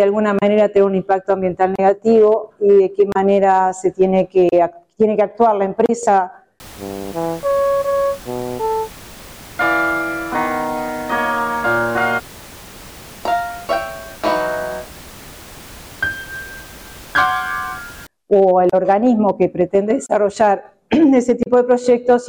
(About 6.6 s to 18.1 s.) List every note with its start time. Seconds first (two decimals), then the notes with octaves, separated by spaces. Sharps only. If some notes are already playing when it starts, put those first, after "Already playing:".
6.79 G2
7.14 E3
7.44 C#5
7.84 C#5
8.26 B2
8.59 A4
9.59 E3 D5 F5
10.32 D#3 B3
11.09 A#3 C#5 D#5
11.64 A#2 F5
11.95 F#4 D#5 F5
13.25 F5 A#5
13.69 C#5 E5 F5 G5
14.24 E3 F#3 D#4 E4 F#4
16.02 G6
17.15 F#5 C6 D6 F6 G6 G#6